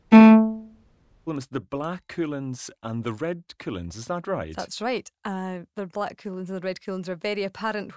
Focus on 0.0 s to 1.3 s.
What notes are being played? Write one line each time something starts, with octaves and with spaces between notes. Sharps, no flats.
A3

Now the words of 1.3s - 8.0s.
them as the black Cuillins and the red Cuillins. Is that right? That's right. Uh, the black Cuillins and the red Cuillins are very apparent